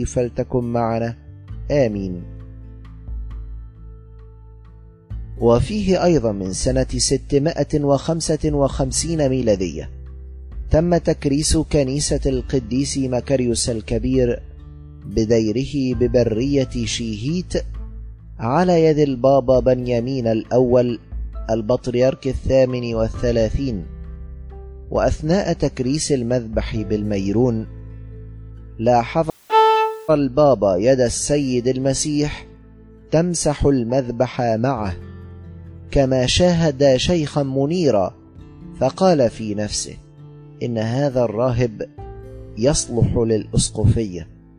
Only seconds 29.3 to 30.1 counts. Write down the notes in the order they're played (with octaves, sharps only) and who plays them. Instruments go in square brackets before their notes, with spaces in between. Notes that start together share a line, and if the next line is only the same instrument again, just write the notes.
[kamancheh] A4